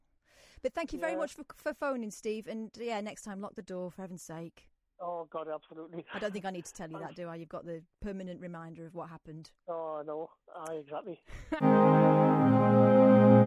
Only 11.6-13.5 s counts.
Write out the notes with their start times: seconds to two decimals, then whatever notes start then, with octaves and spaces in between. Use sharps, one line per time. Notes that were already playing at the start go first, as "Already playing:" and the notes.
Already playing: D#3 G#3 C4
12.41 A#2 G#3 C4